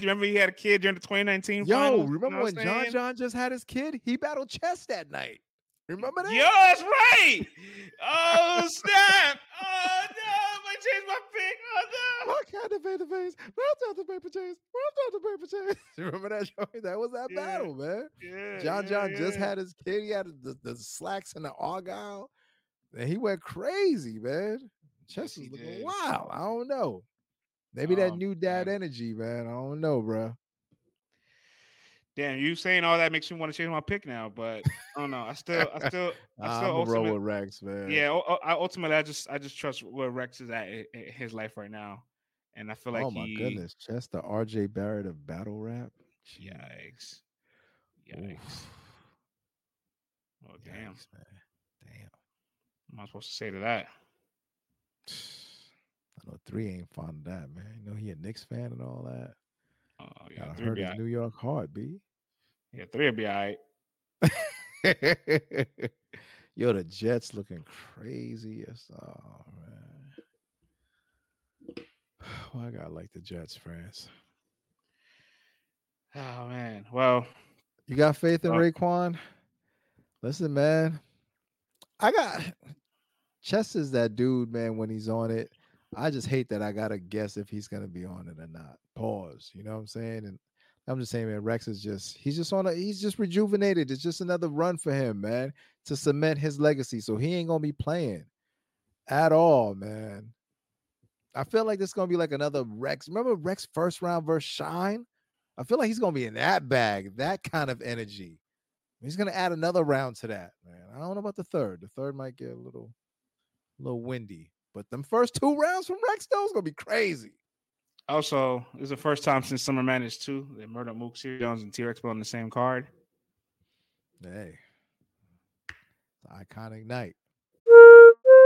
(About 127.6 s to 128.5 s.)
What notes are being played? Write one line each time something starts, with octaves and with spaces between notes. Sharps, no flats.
A#4
C5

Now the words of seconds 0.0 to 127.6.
Remember he had a kid during the 2019 Yo, finals? You know remember when John? John just had his kid? He battled chess that night. Remember that? Yo, that's right. Oh snap! Oh no! I changed my pick. Oh no! Look at the paper chase. Round out the paper chase. Round out the paper chase. Remember that show? That was that Yeah. battle, man. Yeah, John yeah, John just had his kid. He had the, the slacks and the argyle. And he went crazy, man. Chess Yes, was looking did. wild. I don't know. Maybe that Um, new dad man. energy, man. I don't know, bro. Damn, you saying all that makes me want to change my pick now, but I don't know. I still, I still, I I'm still roll with Rex, man. yeah. I, ultimately, I just, I just trust where Rex is at in in his life right now, and I feel like oh my he, goodness, Chess, the RJ Barrett of battle rap. Yikes! Yikes! Oof. Oh damn! Yikes, man. Damn. What am I supposed to say to that? I know three ain't fond of that, man. You know he a Knicks fan and all that. Oh yeah, Gotta hurt his. New York heart, B. Yeah, three will be all right. Yo, the Jets looking crazy. Yes, oh man. Why I gotta like the Jets, France? Oh man. Well, You got faith in Well- Raekwon? Listen, man. I got Chess is that dude, man. When he's on it, I just hate that I gotta guess if he's gonna be on it or not. Pause. You know what I'm saying? And I'm just saying, man, Rex is just he's just on a he's just rejuvenated. It's just another run for him, man, to cement his legacy. So he ain't gonna be playing at all, man. I feel like this is gonna be like another Rex. Remember Rex first round versus Shine? I feel like he's gonna be in that bag, that kind of energy. He's gonna add another round to that, man. I don't know about the third. The third might get a little, a little windy, but them first two rounds from Rex though is gonna be crazy. Also, it's the first time since Summer Madness 2 that Murda Mook, Serius Jones, and T Rex on the same card. Hey, it's iconic night.